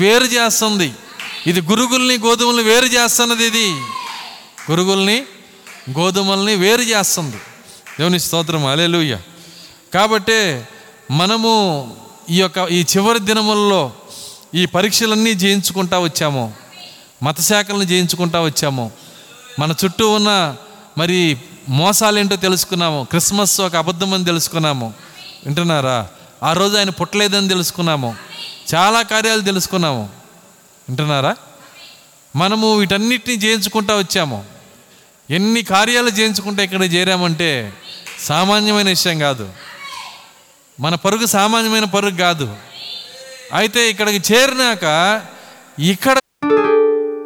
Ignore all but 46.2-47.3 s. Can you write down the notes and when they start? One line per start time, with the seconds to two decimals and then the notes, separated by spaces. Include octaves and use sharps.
46.42 D4
46.50 A4
46.57 G#4
46.64 G4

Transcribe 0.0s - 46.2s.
వేరు చేస్తుంది. ఇది గురుగుల్ని గోధుమల్ని వేరు చేస్తున్నది ఇది. గురుగుల్ని గోధుమల్ని వేరు చేస్తుంది. దేవుని స్తోత్రం. అలెలుయ్య కాబట్టే మనము ఈ యొక్క ఈ చివరి దినముల్లో ఈ పరీక్షలన్నీ జయించుకుంటా వచ్చాము. మతశాఖలను జయించుకుంటా వచ్చాము. మన చుట్టూ ఉన్న మరి మోసాలేంటో తెలుసుకున్నాము. క్రిస్మస్ ఒక అబద్ధం అని తెలుసుకున్నాము. వింటున్నారా? ఆ రోజు ఆయన పుట్టలేదని తెలుసుకున్నాము. చాలా కార్యాలు తెలుసుకున్నాము. వింటున్నారా? మనము వీటన్నిటిని చేయించుకుంటా వచ్చాము. ఎన్ని కార్యాలు చేయించుకుంటే ఇక్కడ చేరామంటే సామాన్యమైన విషయం కాదు. మన పరుగు సామాన్యమైన పరుగు కాదు. అయితే ఇక్కడికి చేరినాక ఇక్కడ